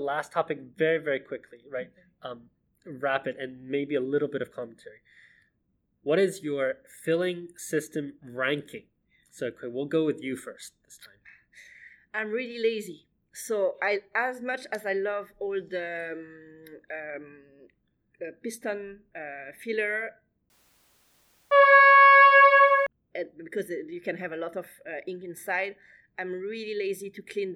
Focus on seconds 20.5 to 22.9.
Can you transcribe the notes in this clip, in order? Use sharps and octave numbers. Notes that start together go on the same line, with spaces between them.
C#5